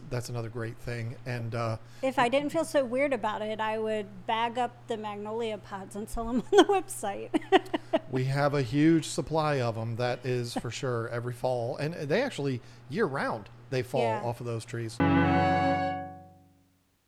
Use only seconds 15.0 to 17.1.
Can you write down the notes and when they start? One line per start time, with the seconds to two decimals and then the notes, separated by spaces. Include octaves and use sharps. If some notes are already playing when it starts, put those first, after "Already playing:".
Already playing: F#2 C#3 E3
15.23 C#5 F#5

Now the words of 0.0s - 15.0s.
that's another great thing. And uh, if I didn't feel so weird about it, I would bag up the magnolia pods and sell them on the website. we have a huge supply of them. That is for sure. Every fall, and they actually year round they fall yeah. off of those trees.